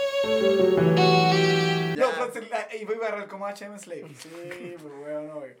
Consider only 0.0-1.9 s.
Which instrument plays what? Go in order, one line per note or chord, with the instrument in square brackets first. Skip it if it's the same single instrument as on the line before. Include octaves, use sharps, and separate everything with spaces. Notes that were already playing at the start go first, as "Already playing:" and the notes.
Already playing: [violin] C#5
[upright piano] A3
G3
F#3
E3
[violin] F#4
G4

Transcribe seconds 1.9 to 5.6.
No, y voy a agarrar como HM Slave. Sí, pues weón, no, weón.